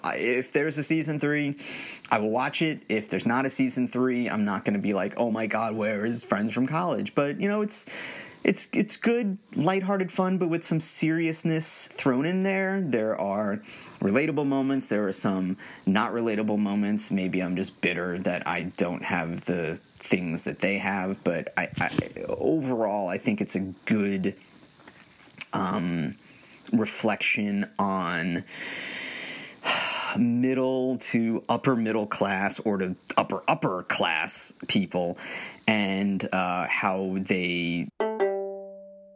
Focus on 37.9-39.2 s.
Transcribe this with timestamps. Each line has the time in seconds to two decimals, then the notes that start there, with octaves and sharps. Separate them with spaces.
38.00 A3
38.20 G3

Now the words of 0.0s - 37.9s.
if there's a season three, I will watch it. If there's not a season three, I'm not going to be like, oh my god, where is Friends from College? But you know, it's it's it's good, lighthearted fun, but with some seriousness thrown in there. There are relatable moments. There are some not relatable moments. Maybe I'm just bitter that I don't have the things that they have. But I, I overall, I think it's a good um, reflection on middle to upper middle class or to upper upper class people and uh, how they